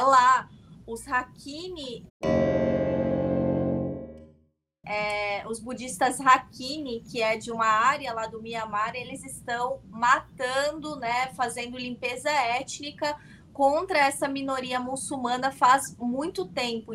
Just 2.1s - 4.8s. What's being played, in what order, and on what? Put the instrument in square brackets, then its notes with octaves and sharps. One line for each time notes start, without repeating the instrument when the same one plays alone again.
[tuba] F#1 [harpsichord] D#2 [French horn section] G#2 A3 C5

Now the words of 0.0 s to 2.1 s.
lá os Hakini,